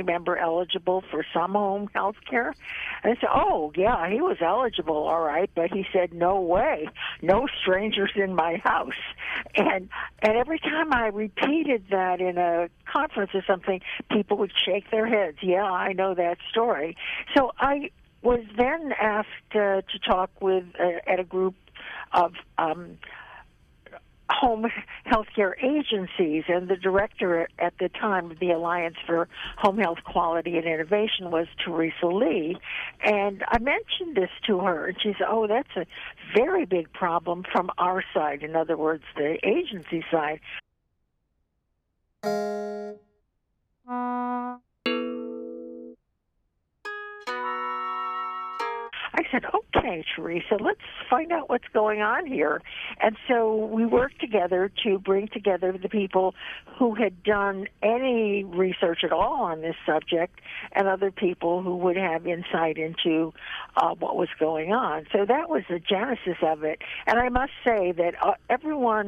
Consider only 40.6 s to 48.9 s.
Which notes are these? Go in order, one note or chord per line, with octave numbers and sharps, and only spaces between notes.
G#3 F5
B3
B3 E4 A4 B4
G#4
B3 F#4
A#5 C#6 E6
A#3 G#4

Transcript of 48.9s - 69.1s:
I said, Okay, Teresa, let's find out what's going on here. And so we worked together to bring together the people who had done any research at all on this subject and other people who would have insight into uh, what was going on. So that was the genesis of it. And I must say that uh, everyone